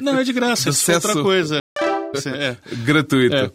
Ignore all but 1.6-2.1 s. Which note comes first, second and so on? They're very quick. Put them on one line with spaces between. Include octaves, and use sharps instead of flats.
D5 G5 E4 E5 G4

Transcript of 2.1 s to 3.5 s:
Assim, é. Gratuito. É.